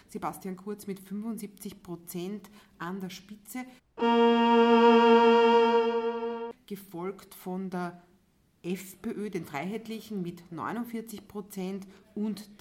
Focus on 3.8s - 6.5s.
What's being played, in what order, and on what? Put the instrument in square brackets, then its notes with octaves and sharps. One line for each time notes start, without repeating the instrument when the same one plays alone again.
[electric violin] A#3 A#4